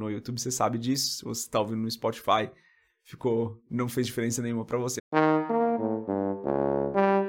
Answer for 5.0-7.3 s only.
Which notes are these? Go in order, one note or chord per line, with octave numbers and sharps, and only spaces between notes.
D#3
A#3
A2
G2
C#2
G3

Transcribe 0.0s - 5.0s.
no YouTube, você sabe disso. Se você está ouvindo no Spotify, ficou, não fez diferença nenhuma para você.